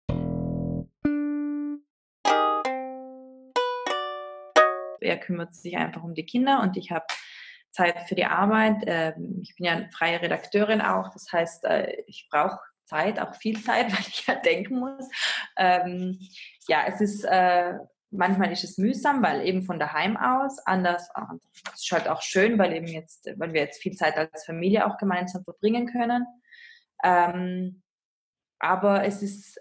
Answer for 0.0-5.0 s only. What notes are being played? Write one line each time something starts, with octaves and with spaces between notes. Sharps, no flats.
E1
D4
D#3 G4 G#4
C4
B4
F#4 D5
F#4 C#5 D#5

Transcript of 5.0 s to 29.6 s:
Er kümmert sich einfach um die Kinder und ich habe Zeit für die Arbeit. Ähm, ich bin ja eine freie Redakteurin auch, das heißt, äh, ich brauche Zeit, auch viel Zeit, weil ich ja denken muss. Ähm, ja, es ist, äh, manchmal ist es mühsam, weil eben von daheim aus, anders, es ist halt auch schön, weil eben jetzt, weil wir jetzt viel Zeit als Familie auch gemeinsam verbringen können. Ähm, aber es ist